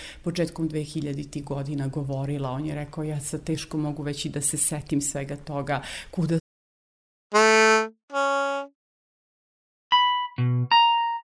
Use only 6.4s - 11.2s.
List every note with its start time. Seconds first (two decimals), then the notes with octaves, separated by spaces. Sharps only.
7.34 A3
8.12 C#4
9.92 B5
10.38 B2
10.71 A#5